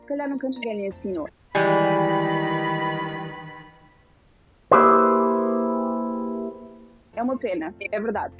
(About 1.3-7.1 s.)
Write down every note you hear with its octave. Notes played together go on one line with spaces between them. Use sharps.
D#3 E3 G3 G#3 B4 B5
A#3 E4 G4 G#4 B4 C5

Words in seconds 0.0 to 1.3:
Se calhar nunca ninguém lhe ensinou.